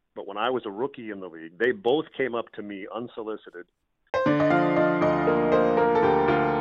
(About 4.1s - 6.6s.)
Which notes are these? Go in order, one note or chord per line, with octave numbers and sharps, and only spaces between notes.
C5
D3 D5
D#5
F3 F5
F3 D#5
D2 D#5
A#3
A#3 C5
A#3 A#4
A4
D2 G4
D2 F4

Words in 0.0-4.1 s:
But when I was a rookie in the league, they both came up to me unsolicited